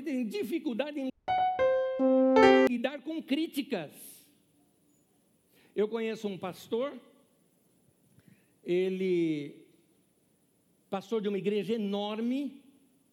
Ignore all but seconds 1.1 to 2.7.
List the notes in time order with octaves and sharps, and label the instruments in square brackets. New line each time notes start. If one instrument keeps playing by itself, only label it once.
[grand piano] F#5
F#5
C5
[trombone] C4
[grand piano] A4
G4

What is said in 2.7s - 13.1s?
lidar com críticas. Eu conheço um pastor, ele pastor de uma igreja enorme,